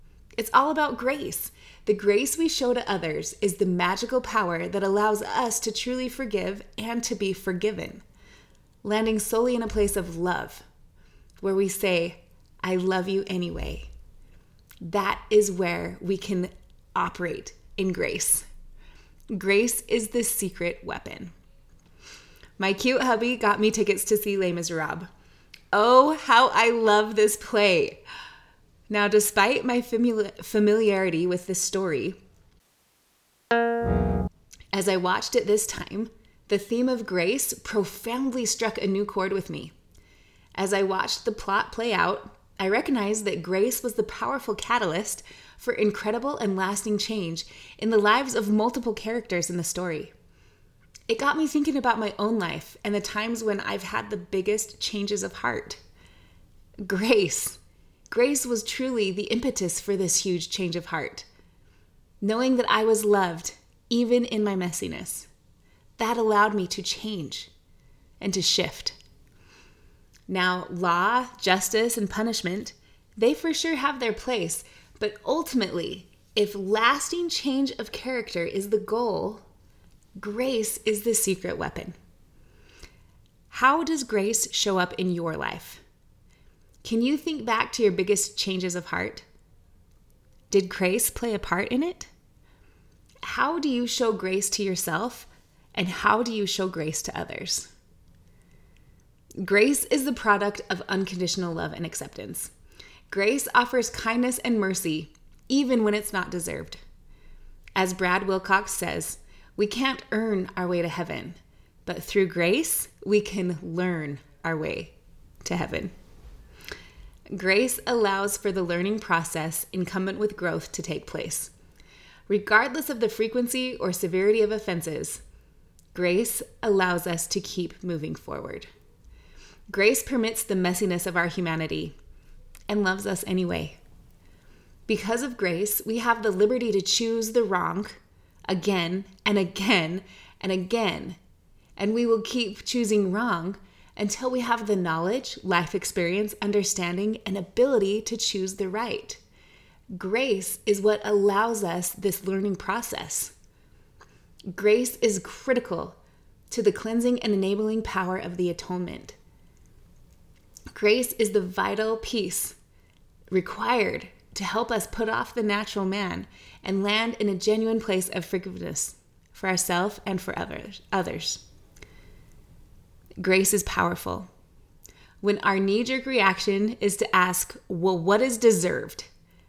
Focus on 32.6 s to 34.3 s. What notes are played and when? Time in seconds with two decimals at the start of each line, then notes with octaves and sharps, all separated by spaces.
33.51 A#3
33.82 B1 E2